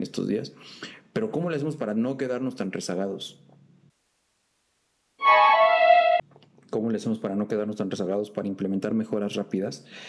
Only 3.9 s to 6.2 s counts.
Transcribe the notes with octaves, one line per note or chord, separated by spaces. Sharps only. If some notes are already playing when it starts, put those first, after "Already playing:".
D#5 G#5 A5 B5 C#6
E5 F5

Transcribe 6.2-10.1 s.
¿Cómo le hacemos para no quedarnos tan rezagados, para implementar mejoras rápidas?